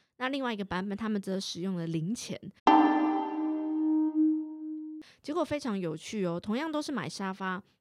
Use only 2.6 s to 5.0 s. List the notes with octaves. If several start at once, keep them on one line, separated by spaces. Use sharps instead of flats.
D4 D#4 G4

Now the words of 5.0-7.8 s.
结果非常有趣哦，同样都是买沙发。